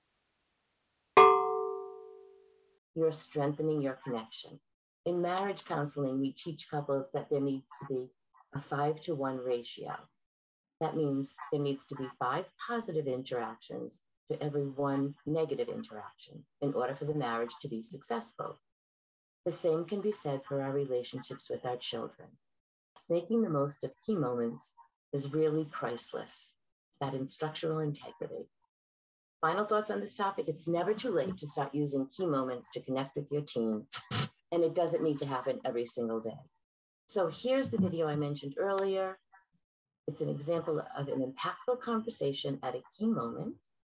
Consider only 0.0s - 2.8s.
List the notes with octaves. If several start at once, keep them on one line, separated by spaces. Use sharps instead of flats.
G4 A4 F#5 A#5 C6 D6